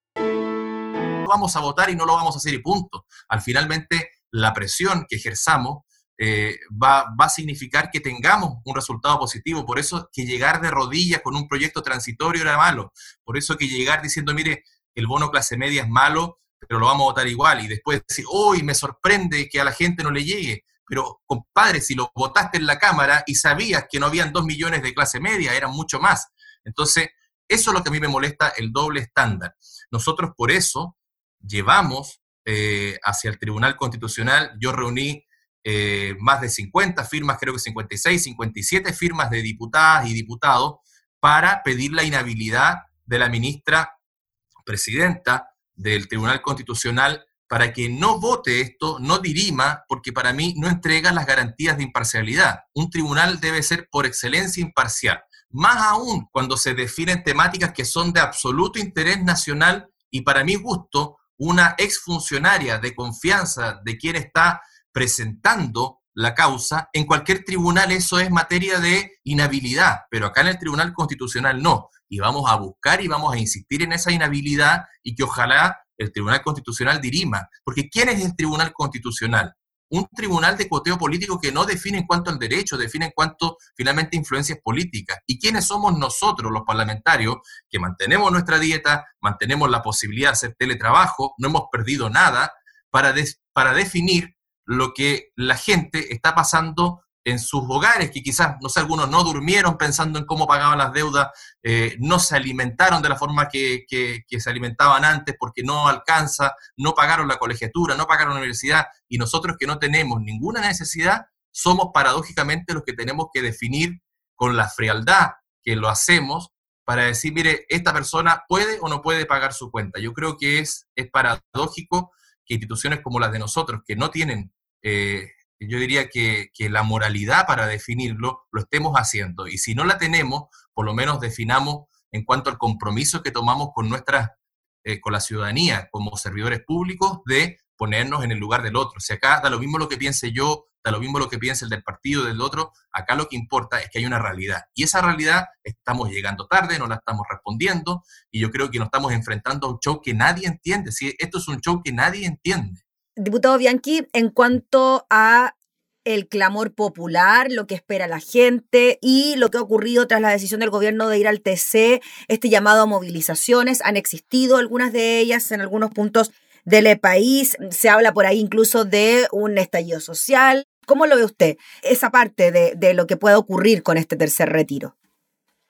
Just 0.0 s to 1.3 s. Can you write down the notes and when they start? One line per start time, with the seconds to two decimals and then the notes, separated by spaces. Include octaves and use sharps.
0.16 A3 E4 A4 E5
0.93 E3 B3 E4 A4